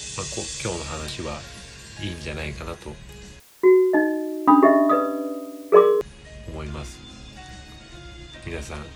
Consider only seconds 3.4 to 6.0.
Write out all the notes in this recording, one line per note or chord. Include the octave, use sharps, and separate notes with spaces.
F#4
D#4 D#5
C#4 D4 B5 D#6
G4 D#5 E5
B4 D5 D#6
G#4 A#4 D5 C6 D6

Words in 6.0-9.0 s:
思います。皆さん